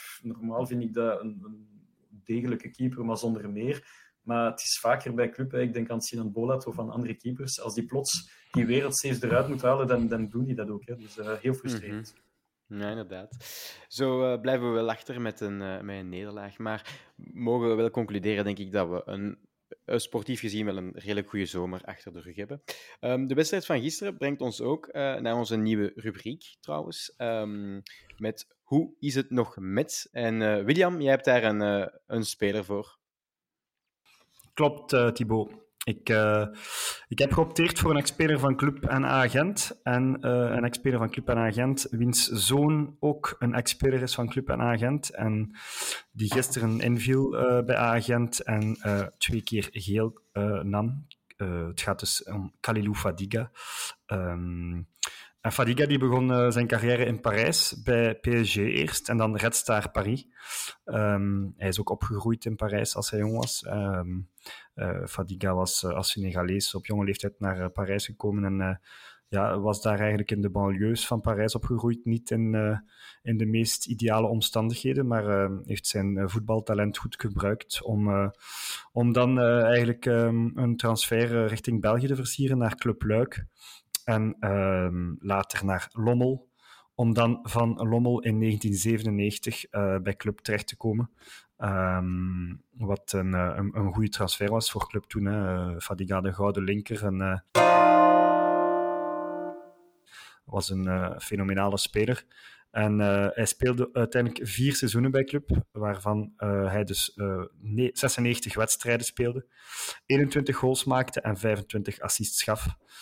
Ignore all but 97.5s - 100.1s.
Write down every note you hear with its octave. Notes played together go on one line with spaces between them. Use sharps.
F3 D4 D#4 F4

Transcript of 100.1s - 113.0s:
was een fenomenale speler. En uh, hij speelde uiteindelijk vier seizoenen bij Club, waarvan uh, hij dus uh, 96 wedstrijden speelde, 21 goals maakte en 25 assists gaf.